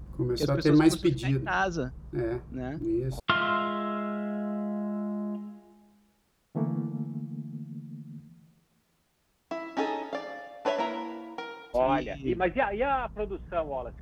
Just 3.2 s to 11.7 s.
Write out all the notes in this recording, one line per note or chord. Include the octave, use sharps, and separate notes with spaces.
G#3 F4 E5 C6 F6
D3 E3 A3 A#3
E4
C#4 D#4 G#4 A4
D5 F5
D4 B4 C#5 D5 E5
A#3 E4 A#5
A#4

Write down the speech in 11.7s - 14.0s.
Olha, e, mas e a, e a, produção, Wallace?